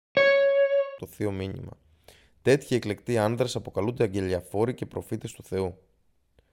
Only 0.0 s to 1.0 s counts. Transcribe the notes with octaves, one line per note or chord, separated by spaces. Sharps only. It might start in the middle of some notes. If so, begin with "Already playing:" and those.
C#5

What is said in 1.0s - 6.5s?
το θείο μήνυμα. Τέτοιοι εκλεκτοί άνδρες αποκαλούνται αγγελιαφόροι και προφήτες του Θεού.